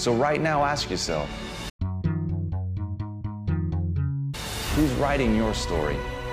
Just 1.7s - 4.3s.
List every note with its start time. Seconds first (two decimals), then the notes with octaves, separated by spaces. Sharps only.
1.81 F#2
2.04 F#2 D#3 F3
2.29 F#2
2.52 F#2
2.77 G#2
3.00 G#2
3.24 G#2
3.47 F2 D#3 F3
3.72 F2
3.96 C#3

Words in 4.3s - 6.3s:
who's writing your story?